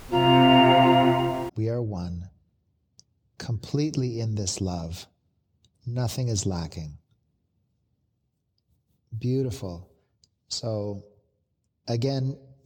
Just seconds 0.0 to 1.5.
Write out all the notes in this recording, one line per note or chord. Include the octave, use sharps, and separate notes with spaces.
C3 F4 A#5